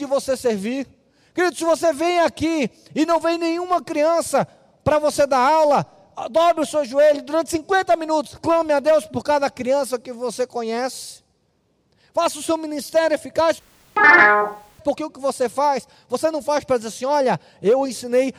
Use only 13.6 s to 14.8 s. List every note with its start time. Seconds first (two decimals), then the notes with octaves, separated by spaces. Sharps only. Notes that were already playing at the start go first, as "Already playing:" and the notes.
13.96 G#4
14.04 D4
14.11 F4
14.18 G#3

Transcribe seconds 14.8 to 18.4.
porque o que você faz, você não faz para dizer assim: olha, eu ensinei